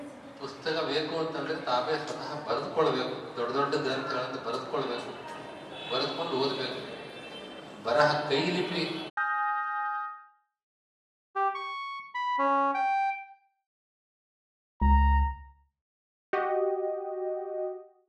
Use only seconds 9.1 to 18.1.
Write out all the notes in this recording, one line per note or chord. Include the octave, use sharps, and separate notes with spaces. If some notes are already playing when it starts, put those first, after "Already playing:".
G#5 D#6 F6 G6 A#6
G4
C#6
B5
C#4
G5
C#2 A#5
F#4 G4 D#5